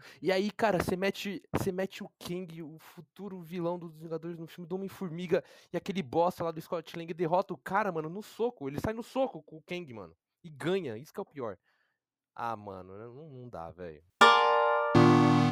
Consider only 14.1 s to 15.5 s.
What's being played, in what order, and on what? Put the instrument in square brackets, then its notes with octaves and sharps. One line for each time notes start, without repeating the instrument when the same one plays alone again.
[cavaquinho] A#4 D5 A5 [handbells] F#5 G#5 C6
[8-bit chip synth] A#2 D#3 B3 [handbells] D4 F4 C#6